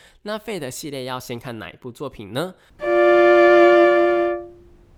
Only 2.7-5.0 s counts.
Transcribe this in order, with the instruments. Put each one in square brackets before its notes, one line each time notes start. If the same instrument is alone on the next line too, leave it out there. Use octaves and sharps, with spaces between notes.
[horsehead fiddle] F4 D5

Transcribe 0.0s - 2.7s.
那费德系列要先看哪一部作品呢？